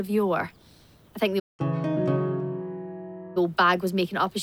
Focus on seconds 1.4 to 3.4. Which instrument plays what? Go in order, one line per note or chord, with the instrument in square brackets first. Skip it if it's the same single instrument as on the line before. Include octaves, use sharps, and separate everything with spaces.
[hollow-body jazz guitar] C#3 [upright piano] E3
[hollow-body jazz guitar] D#4
[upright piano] F#3
[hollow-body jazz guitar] C#3